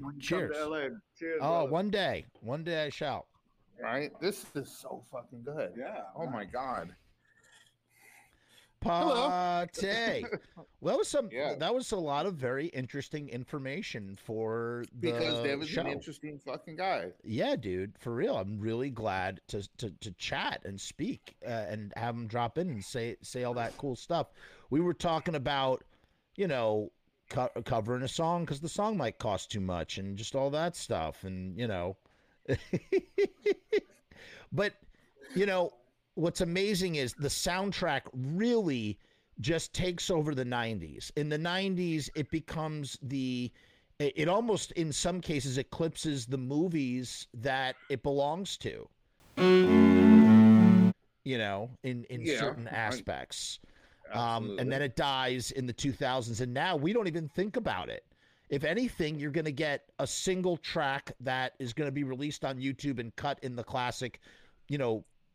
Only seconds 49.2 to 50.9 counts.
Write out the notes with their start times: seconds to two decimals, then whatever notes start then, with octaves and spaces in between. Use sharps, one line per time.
49.38 F#3
49.67 F#2 A3
49.96 A3
50.25 A2
50.55 F#3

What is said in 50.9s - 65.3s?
you know in in Yeah, certain I- aspects. Um and then it dies in the 2000s and now we don't even think about it. If anything you're going to get a single track that is going to be released on YouTube and cut in the classic you know